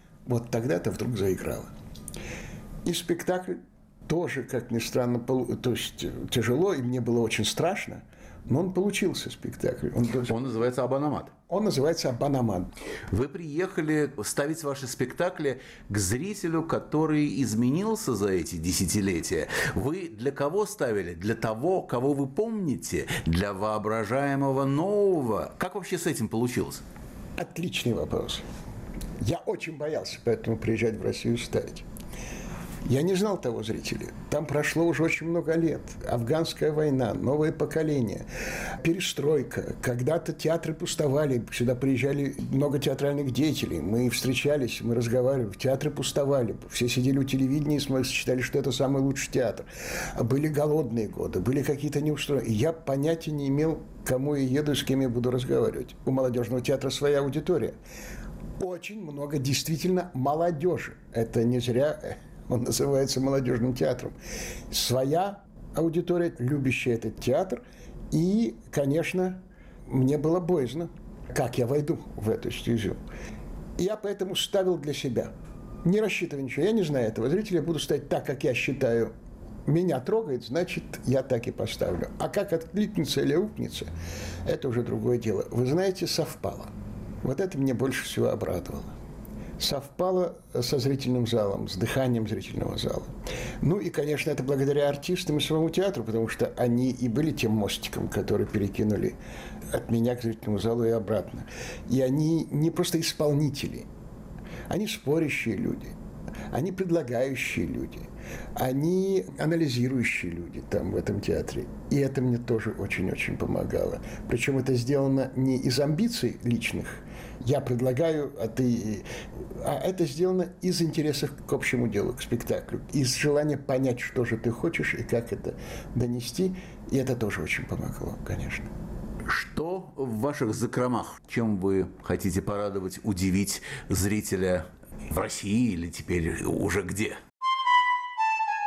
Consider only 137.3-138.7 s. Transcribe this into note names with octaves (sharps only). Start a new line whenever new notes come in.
C6
C6
B5
A5
G#5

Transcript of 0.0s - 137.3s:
вот тогда это вдруг заиграло. И спектакль тоже, как ни странно, то есть тяжело, и мне было очень страшно, но он получился спектакль. Он, он называется «Абанамат». Он называется «Абанамат». Вы приехали ставить ваши спектакли к зрителю, который изменился за эти десятилетия. Вы для кого ставили? Для того, кого вы помните? Для воображаемого нового? Как вообще с этим получилось? Отличный вопрос. Я очень боялся поэтому приезжать в Россию ставить. Я не знал того зрителя. Там прошло уже очень много лет. Афганская война, новое поколение, перестройка. Когда-то театры пустовали, сюда приезжали много театральных деятелей. Мы встречались, мы разговаривали, театры пустовали. Все сидели у телевидения и считали, что это самый лучший театр. Были голодные годы, были какие-то неустроения. Я понятия не имел, кому я еду и с кем я буду разговаривать. У молодежного театра своя аудитория. Очень много действительно молодежи. Это не зря он называется молодежным театром. Своя аудитория, любящая этот театр. И, конечно, мне было боязно, как я войду в эту стезю. Я поэтому ставил для себя. Не рассчитывая ничего. Я не знаю этого зрителя. Буду ставить так, как я считаю меня трогает, значит, я так и поставлю. А как откликнется или упнется, это уже другое дело. Вы знаете, совпало. Вот это мне больше всего обрадовало совпало со зрительным залом, с дыханием зрительного зала. Ну и, конечно, это благодаря артистам и своему театру, потому что они и были тем мостиком, который перекинули от меня к зрительному залу и обратно. И они не просто исполнители, они спорящие люди, они предлагающие люди, они анализирующие люди там в этом театре. И это мне тоже очень-очень помогало. Причем это сделано не из амбиций личных, я предлагаю, а ты... А это сделано из интересов к общему делу, к спектаклю, из желания понять, что же ты хочешь и как это донести. И это тоже очень помогло, конечно. Что в ваших закромах? Чем вы хотите порадовать, удивить зрителя в России или теперь уже где?